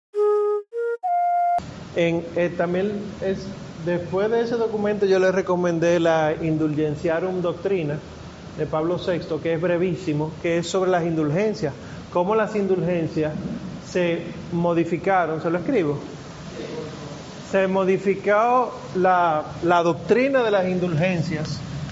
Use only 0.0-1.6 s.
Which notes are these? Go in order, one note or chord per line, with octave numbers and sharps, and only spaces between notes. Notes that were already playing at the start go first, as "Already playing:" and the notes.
G#4
A#4
F#5
F5